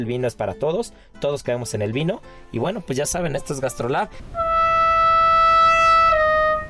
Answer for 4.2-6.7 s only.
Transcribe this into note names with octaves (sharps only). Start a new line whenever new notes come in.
E5
D#5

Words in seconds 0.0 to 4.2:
El vino es para todos. Todos caemos en el vino. Y bueno, pues ya saben, esto es Gastrolab.